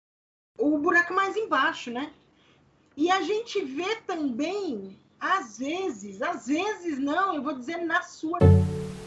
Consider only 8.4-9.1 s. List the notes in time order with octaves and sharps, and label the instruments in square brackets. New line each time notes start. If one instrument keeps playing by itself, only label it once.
[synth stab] F#2 D3 F#3 A4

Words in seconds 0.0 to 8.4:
o buraco mais embaixo, né? E a gente vê também, às vezes, às vezes não, eu vou dizer na sua